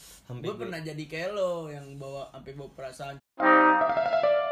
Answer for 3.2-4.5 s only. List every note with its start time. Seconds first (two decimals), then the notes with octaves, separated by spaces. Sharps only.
3.40 G3 C4 D#4 F5
3.81 E5
3.89 F5
3.97 E5
4.06 F5
4.13 E5
4.23 D5